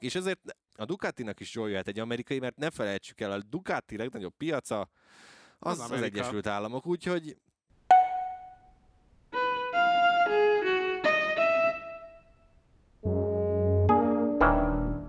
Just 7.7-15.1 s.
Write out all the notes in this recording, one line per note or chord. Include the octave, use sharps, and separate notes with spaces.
F#5
B4
F5
G#4
F#4
D#5
E5
F#2 G#3
A#3 D4 G#4
D#1 D#3 E3 C#4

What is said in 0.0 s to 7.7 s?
És ezért a Ducatinak is jól jöhet egy amerikai, mert ne felejtsük el, a Ducati legnagyobb piaca az Az az. Egyesült Államok, úgyhogy